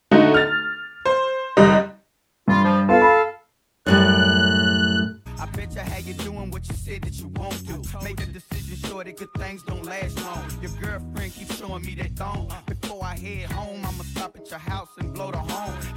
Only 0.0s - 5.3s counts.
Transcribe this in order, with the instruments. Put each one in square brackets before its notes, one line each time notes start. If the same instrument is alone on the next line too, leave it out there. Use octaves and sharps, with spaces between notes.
[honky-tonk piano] D3 A3 D#4 F#4
F6 A6
C5
F#1 G3 D#5
[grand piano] G2 [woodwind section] F4
[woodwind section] F3
[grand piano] B3 F4 [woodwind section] A4 F5 A5
[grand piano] B5
[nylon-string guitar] F#2 A2 G3 [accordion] F#6